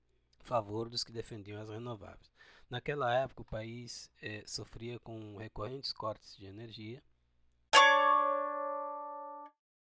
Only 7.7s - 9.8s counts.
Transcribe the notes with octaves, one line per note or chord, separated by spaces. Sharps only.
D4 C#5 C#6 D6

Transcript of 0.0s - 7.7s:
favor dos que defendiam as renováveis. Naquela época, o país eh, sofria com recorrentes cortes de energia